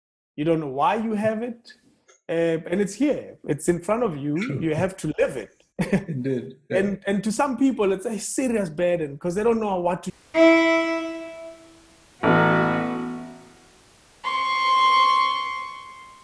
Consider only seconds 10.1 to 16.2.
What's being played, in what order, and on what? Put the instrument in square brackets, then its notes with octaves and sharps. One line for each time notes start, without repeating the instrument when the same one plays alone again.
[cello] E4
[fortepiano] A1 [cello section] B3 F#4
[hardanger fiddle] C6 C#6